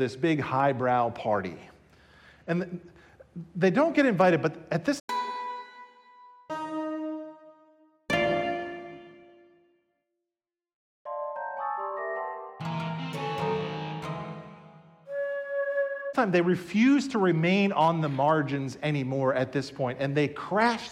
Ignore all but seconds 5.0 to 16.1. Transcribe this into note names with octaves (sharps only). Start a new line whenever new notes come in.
B4
D#4
F4 D5
D5 D#5 F5 A5 C6
C#5 F#5 A5 A#5 G6
G#5 A5 C#6 D#6 E6 A6
G4 D5 C6
A#4 E5 D6 A#6
B4 F#5 G5 A5 C6
E3 G#3 A#3
A#4
C4
D#3 A4 B4 C#5 G#5
F3 F#3 A#3 D#4
E3 G#3 D#5
C#5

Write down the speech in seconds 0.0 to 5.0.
this big highbrow party. And they don't get invited, but at this